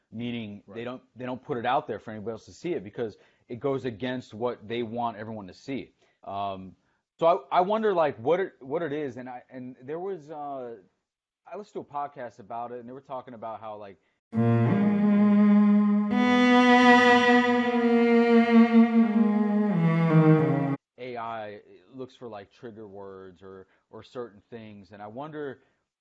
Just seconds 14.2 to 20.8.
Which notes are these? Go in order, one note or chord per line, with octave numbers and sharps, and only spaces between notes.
A#2
G#3
B3
A#3
G#3
E3
D#3
C#3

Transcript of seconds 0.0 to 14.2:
meaning they don't they don't put it out there for anybody else to see it because it goes against what they want everyone to see. Um, so I, I wonder like what it what it is, and I and there was uh, I listened to a podcast about it, and they were talking about how like